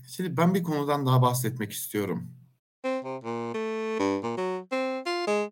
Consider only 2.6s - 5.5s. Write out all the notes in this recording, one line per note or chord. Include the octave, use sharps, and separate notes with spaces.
C4
C3
A#2
A3
G2
A#2
F#3
C4
F4
G#3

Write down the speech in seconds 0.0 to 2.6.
Şimdi ben bir konudan daha bahsetmek istiyorum.